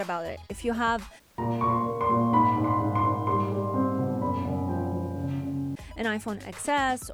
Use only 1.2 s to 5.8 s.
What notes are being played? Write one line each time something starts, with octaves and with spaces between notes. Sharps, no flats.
A#2 A#5
A#2 C#6
C6
A#3
C6
A#2
G#2 B5
G#2
C6
G#2
C6
G#2
G3 C6
G3
C4
B2
F#2 B5
F#2
F3 G5
F3
C#3
C#3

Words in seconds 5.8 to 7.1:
an iPhone XS